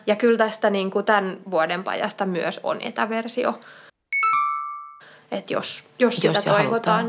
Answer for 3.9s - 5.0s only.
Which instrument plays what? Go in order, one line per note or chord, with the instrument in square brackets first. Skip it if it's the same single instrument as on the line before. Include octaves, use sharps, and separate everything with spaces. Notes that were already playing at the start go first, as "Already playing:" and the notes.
[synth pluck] C#7
E6
D6